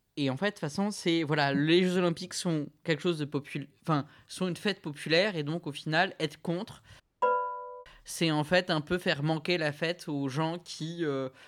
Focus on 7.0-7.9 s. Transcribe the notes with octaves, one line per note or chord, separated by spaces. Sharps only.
B4 D5 B5